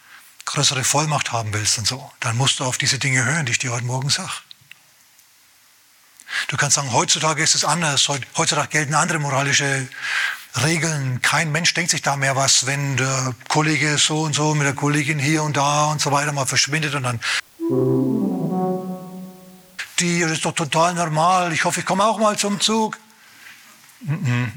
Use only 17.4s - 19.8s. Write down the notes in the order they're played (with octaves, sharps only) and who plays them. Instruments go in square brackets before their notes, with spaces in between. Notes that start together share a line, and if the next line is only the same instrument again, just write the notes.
[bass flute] E4
[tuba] C3 [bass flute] F#4
[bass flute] D4
E4
D4
B3
A3
G3
F#3
E3
F#3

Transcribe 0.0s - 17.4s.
größere Vollmacht haben willst und so, dann musst du auf diese Dinge hören, die ich dir heute Morgen sage. Du kannst sagen, heutzutage ist es anders, heutzutage gelten andere moralische Regeln. Kein Mensch denkt sich da mehr was, wenn der Kollege so und so mit der Kollegin hier und da und so weiter mal verschwindet und dann,